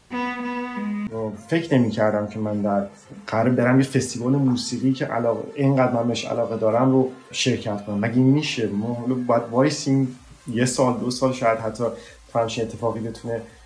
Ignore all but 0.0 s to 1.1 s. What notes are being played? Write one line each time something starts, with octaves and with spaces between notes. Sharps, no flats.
B3
B3
G#3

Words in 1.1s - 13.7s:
فکر نمی کردم که من در قرار برم یه فستیوال موسیقی که علاقه اینقدر من بهش علاقه دارم رو شرکت کنم. مگه میشه؟ ما باید وایسیم یه سال دو سال شاید حتی همچین اتفاقی بتونه